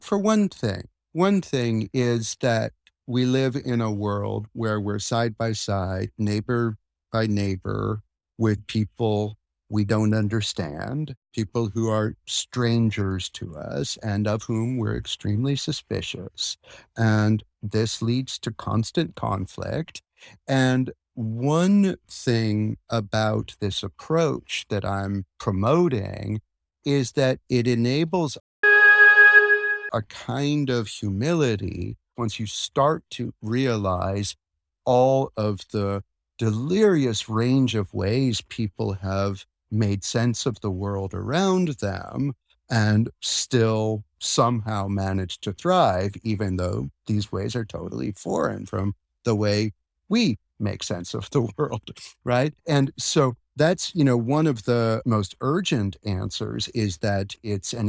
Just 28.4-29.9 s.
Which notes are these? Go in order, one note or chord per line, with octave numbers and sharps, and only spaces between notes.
G#4